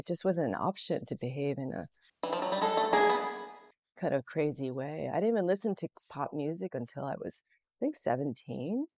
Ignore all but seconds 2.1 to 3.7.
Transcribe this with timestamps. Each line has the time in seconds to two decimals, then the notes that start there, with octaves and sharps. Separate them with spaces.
2.23 E3
2.33 F3
2.42 F#3
2.52 G3
2.62 G#3 A4
2.77 A3
2.93 A#3 G#4
3.10 B3